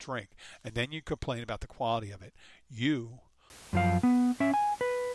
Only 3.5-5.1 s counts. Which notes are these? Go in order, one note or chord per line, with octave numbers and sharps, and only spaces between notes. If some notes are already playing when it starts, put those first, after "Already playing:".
F#2 F3 F5
B3
C#4 E5
G#5
B4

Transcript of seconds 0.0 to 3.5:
drink, and then you complain about the quality of it. You